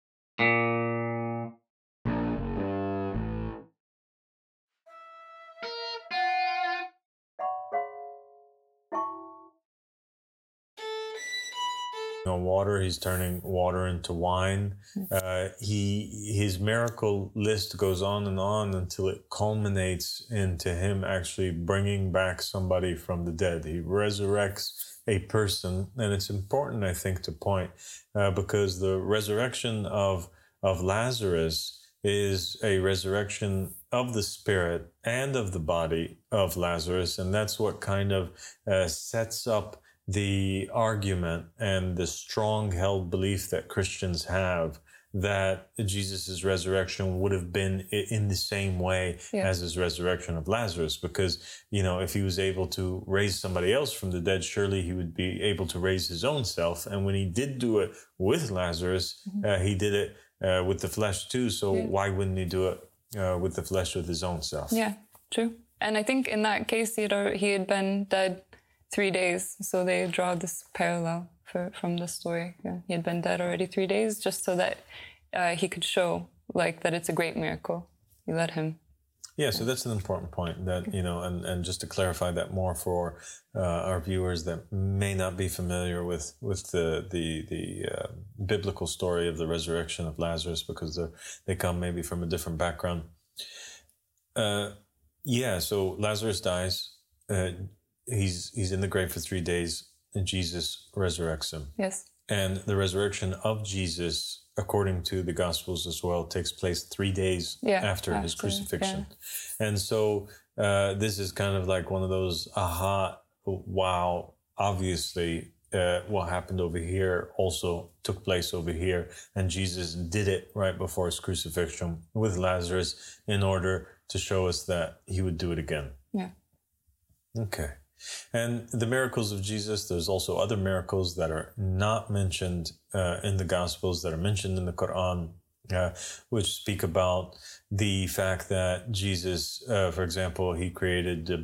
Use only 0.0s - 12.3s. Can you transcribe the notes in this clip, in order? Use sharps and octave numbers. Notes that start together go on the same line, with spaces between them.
A#2
A#1
F#1
G2
A1
E5
A#4
F4 F#5
D5 E5 F#5 B5 C#6
G#4 C#5 F5 B5 C6
E4 F#4 E5 G5 A5 C#6
A4
B6
B5
A4